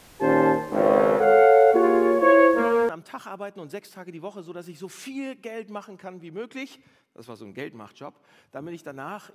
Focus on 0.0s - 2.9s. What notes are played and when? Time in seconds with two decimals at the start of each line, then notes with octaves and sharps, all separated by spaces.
0.21 A#2 D#3 C#4 G4 C5 A5
0.71 G#1 C#2
1.19 A4 C#5 F5 F#5
1.74 A#3 F4 G4 G#4 C#5
2.21 E4 C5 C#5
2.56 A#3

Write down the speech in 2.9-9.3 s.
am Tag arbeiten und sechs Tage die Woche, so dass ich so viel Geld machen kann wie möglich. Das war so ein Geldmachtjob, damit ich danach